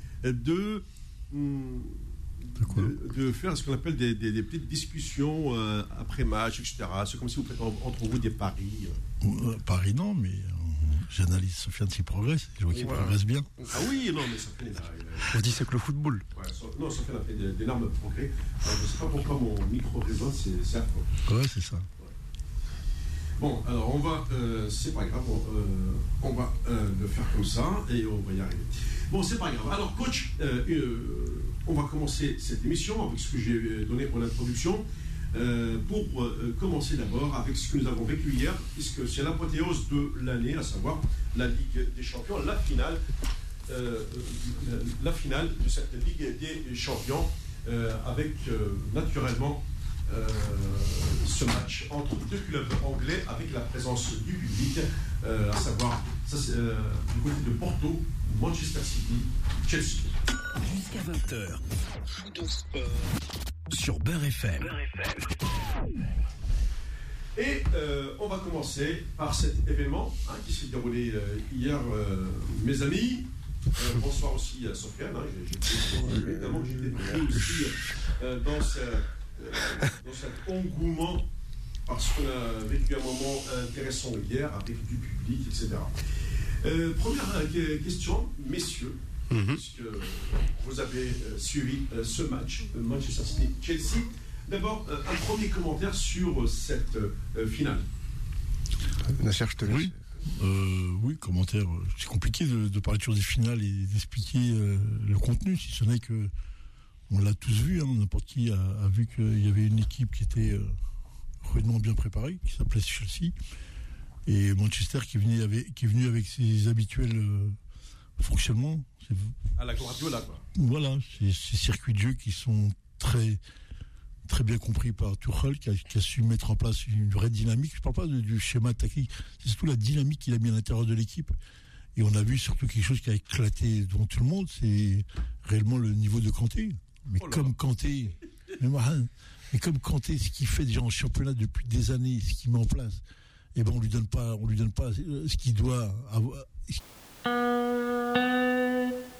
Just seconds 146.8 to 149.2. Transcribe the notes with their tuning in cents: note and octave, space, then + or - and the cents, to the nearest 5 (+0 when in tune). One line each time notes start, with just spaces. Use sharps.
B3 -35
B3 +25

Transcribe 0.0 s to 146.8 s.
de. Hmm, de, faire ce qu'on appelle des, petites discussions euh, après match, etc. C'est comme si vous faites entre vous des paris. Euh. Euh, paris, non, mais j'analyse Sofiane s'il progresse. Je vois qu'il progresse bien. Ah oui, non, mais Sofiane. On dit c'est que le football. non, Sofiane a fait d'énormes progrès. je ne sais pas pourquoi mon micro résonne, c'est certes. Ouais, c'est ça. Bon, alors on va, euh, c'est pas grave, on, va le faire comme ça et on va y arriver. Bon, c'est pas grave. Alors, coach, on va commencer cette émission avec ce que j'ai donné pour l'introduction. Euh, pour euh, commencer d'abord avec ce que nous avons vécu hier, puisque c'est l'apothéose de l'année, à savoir la Ligue des Champions, euh, la finale de cette Ligue des Champions, avec naturellement ce match entre deux clubs anglais avec la présence du public, à savoir ça, du côté de Porto, Manchester City, Chelsea. Jusqu'à 20h. Food sport. Sur Beurre FM. Et euh, on va commencer par cet événement hein, qui s'est déroulé euh, hier, euh, mes amis. bonsoir aussi à Sofiane. Hein, évidemment que j'étais pris aussi dans, ce, dans cet engouement parce qu'on a vécu un moment intéressant hier avec du public, etc. première question, messieurs. Mhm. puisque vous avez euh, suivi euh, ce match, euh, Manchester City-Chelsea. D'abord, un premier commentaire sur cette finale. Nasser, je te laisse. Oui. oui, commentaire. C'est compliqué de, parler sur des finales et d'expliquer le contenu, si ce n'est que on l'a tous vu. Hein, N'importe qui a, vu qu'il y avait une équipe qui était rudement bien préparée, qui s'appelait Chelsea, et Manchester qui, venait avec, qui est venu avec ses habituels fonctionnements, à la Guardiola, quoi. Voilà, ces circuits de jeu qui sont très très bien compris par Tuchel, qui a, su mettre en place une vraie dynamique. Je ne parle pas du schéma tactique, c'est surtout la dynamique qu'il a mis à l'intérieur de l'équipe. Et on a vu surtout quelque chose qui a éclaté devant tout le monde, c'est réellement le niveau de Kanté. Mais oh comme Kanté, mais, comme Kanté, ce qu'il fait déjà en championnat depuis des années, ce qu'il met en place, eh ben on lui donne pas, on lui donne pas ce qu'il doit avoir, ce